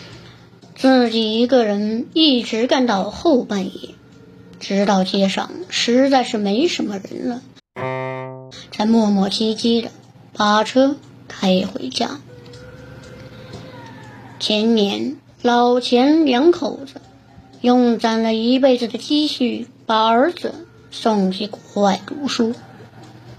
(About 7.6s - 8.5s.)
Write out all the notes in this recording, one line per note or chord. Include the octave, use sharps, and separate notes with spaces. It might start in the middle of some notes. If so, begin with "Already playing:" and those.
C3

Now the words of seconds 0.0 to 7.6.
自己一个人一直干到后半夜，直到街上实在是没什么人了，